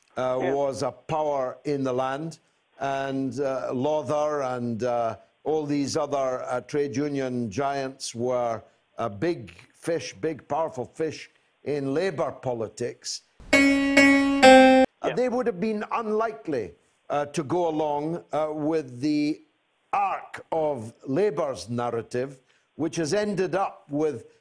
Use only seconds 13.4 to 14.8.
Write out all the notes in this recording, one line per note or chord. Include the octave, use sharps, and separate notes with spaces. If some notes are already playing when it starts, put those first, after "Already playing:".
C#4
C#4
C4